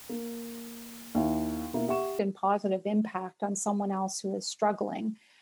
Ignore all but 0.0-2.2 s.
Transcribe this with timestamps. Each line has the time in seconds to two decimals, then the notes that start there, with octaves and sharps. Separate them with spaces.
0.09 A#3
1.15 D#2 E4
1.73 B2 A#3 E4
1.88 G4 E5 F#5 C#6 E7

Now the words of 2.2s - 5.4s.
and positive impact on someone else who is struggling,